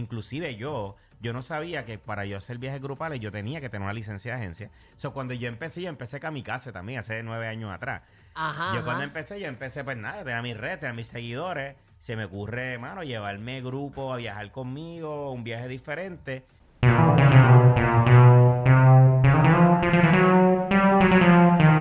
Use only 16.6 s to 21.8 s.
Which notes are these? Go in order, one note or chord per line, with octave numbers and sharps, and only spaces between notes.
B2
A#2
E3
D3
C#3
C3
A#2
B2
A#2
B2
C3
C#3
D#3
E3
F3
F3
F3
E3
F#3
G3
F#3
F#3
F3
D#3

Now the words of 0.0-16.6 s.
Inclusive yo, yo no sabía que para yo hacer viajes grupales yo tenía que tener una licencia de agencia. O sea, cuando yo empecé, yo empecé kamikaze también, hace nueve años atrás. Ajá, yo ajá. cuando empecé, yo empecé pues nada, tenía mis redes, tenía mis seguidores. Se me ocurre, mano, llevarme grupo a viajar conmigo, un viaje diferente.